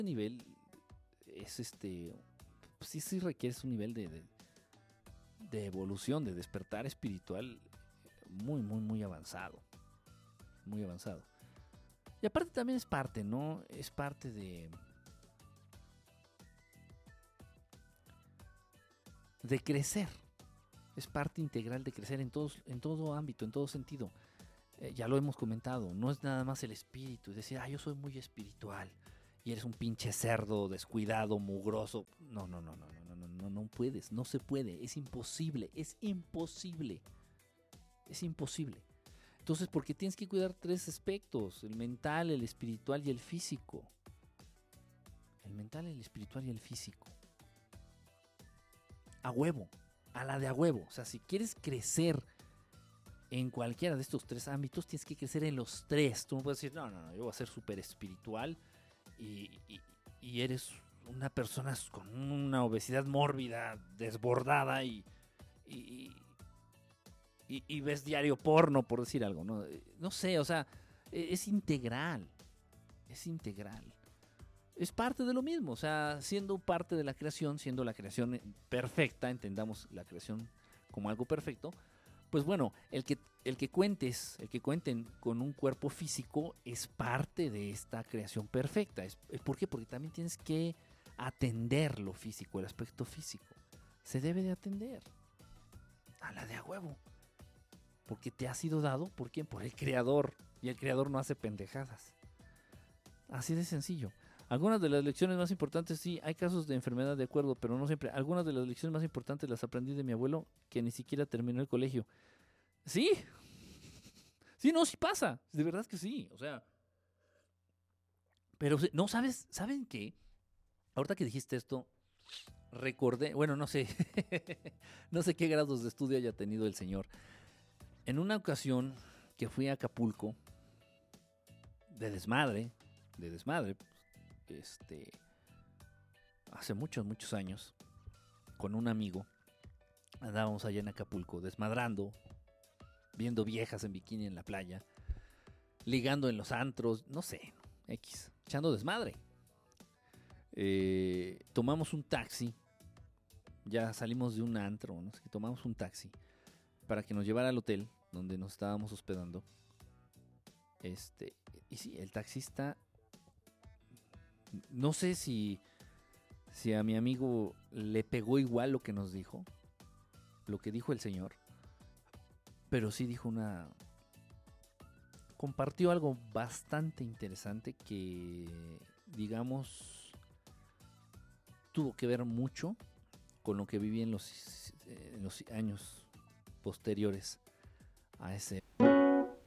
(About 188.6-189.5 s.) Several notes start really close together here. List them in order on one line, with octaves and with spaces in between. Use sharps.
B3 C#4 F#4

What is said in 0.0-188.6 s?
nivel, es este. Sí, sí requieres un nivel de, de, de evolución, de despertar espiritual muy, muy, muy avanzado. Muy avanzado. Y aparte también es parte, ¿no? Es parte de de crecer. Es parte integral de crecer en, todos, en todo ámbito, en todo sentido. Eh, ya lo hemos comentado, no es nada más el espíritu, es decir, ah, yo soy muy espiritual y eres un pinche cerdo descuidado, mugroso. No, no, no, no, no, no, no, no puedes, no se puede, es imposible, es imposible. Es imposible. Entonces, porque tienes que cuidar tres aspectos, el mental, el espiritual y el físico. El mental, el espiritual y el físico. A huevo, a la de a huevo. O sea, si quieres crecer en cualquiera de estos tres ámbitos, tienes que crecer en los tres. Tú no puedes decir, no, no, no, yo voy a ser súper espiritual y, eres una persona con una obesidad mórbida, desbordada y, y, y, ves diario porno, por decir algo. No, no sé, o sea, e, es integral. Es integral es parte de lo mismo, o sea, siendo parte de la creación, siendo la creación perfecta, entendamos la creación como algo perfecto, pues bueno, el que, el que cuentes, el que cuenten con un cuerpo físico es parte de esta creación perfecta. Es, ¿Por qué? Porque también tienes que atender lo físico, el aspecto físico. Se debe de atender. A la de a huevo. Porque te ha sido dado, ¿por quién? Por el creador. Y el creador no hace pendejadas. Así de sencillo. Algunas de las lecciones más importantes, sí, hay casos de enfermedad de acuerdo, pero no siempre. Algunas de las lecciones más importantes las aprendí de mi abuelo que ni siquiera terminó el colegio. Sí. Sí, no, sí pasa. De verdad que sí. O sea. Pero no sabes, ¿saben qué? Ahorita que dijiste esto, recordé, bueno, no sé, no sé qué grados de estudio haya tenido el señor. En una ocasión que fui a Acapulco, de desmadre, de desmadre, este, hace muchos, muchos años, con un amigo, andábamos allá en Acapulco, desmadrando, viendo viejas en bikini en la playa, ligando en los antros, no sé, X, echando desmadre. Eh, tomamos un taxi, ya salimos de un antro, ¿no? tomamos un taxi para que nos llevara al hotel donde nos estábamos hospedando. Este, y sí, el taxista no sé si, si a mi amigo le pegó igual lo que nos dijo, lo que dijo el Señor, pero sí dijo una... Compartió algo bastante interesante que, digamos, tuvo que ver mucho con lo que viví en los, años posteriores a ese